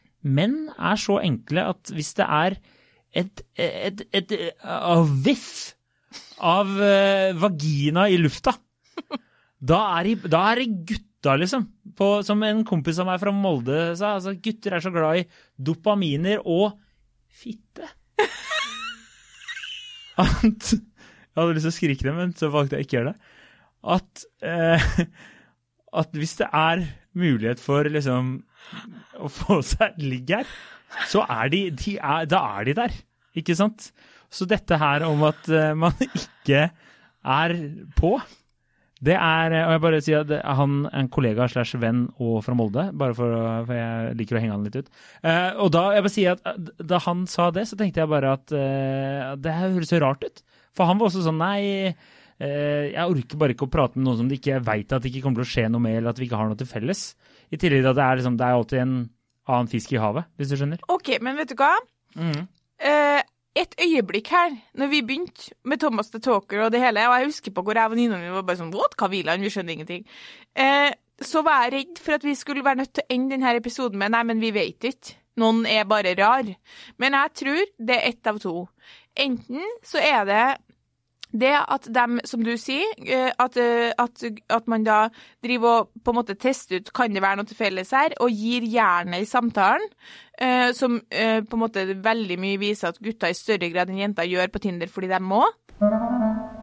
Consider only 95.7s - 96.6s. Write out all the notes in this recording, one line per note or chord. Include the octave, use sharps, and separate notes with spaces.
G#3
A3
A#3
B3
A3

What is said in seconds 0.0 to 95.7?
Menn er så enkle at hvis det er et, et, et, et a viff av vagina i lufta, da er, de, da er det gutta, liksom. På, som en kompis av meg fra Molde sa, altså gutter er så glad i dopaminer og fitte. At Jeg hadde lyst til å skrike det, men så valgte jeg ikke å gjøre det. At, eh, at hvis det er mulighet for liksom å få seg ligg her, så er de, de er, da er de der. Ikke sant? Så dette her om at eh, man ikke er på, det er Og jeg bare sier at han er en kollega slash venn og fra Molde, bare for, for jeg liker å henge han litt ut. Uh, og da jeg bare sier at eh, da han sa det, så tenkte jeg bare at uh, det høres så rart ut. For han var også sånn nei. uh, jeg orker bare ikke å prate med noen som de ikke veit at det ikke kommer til å skje noe med, eller at vi ikke har noe til felles. I tillegg til at det er, liksom, det er alltid en annen fisk i havet, hvis du skjønner. OK, men vet du hva? Eh, et øyeblikk her, når vi begynte med Thomas the Talker og det hele, og jeg husker på hvor jeg og venninnene mine var bare sånn What? Hva vil han? Vi skjønner ingenting. Eh, så var jeg redd for at vi skulle være nødt til å ende denne episoden med Nei, men vi vet ikke. Noen er bare rar. Men jeg tror det er ett av to. Enten så er det det at de, som du sier, eh, at, eh, at, at man da driver og på en måte tester ut kan det være noe til felles her, og gir jernet i samtalen, eh, som på en måte veldig mye viser at gutter i større grad enn jenter gjør på Tinder fordi de må,